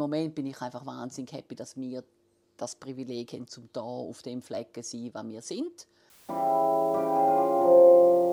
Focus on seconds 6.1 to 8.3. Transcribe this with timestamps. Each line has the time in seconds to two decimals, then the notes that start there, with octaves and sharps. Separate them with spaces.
6.29 C#3 E3 G3 E4
6.94 C#3 G3 G4
7.15 G#4
7.28 F4
7.37 G4
7.59 C3 F3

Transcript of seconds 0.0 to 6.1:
Moment bin ich einfach wahnsinnig happy, dass wir das Privileg haben, zum da auf dem Flecken zu sein, wo wir sind.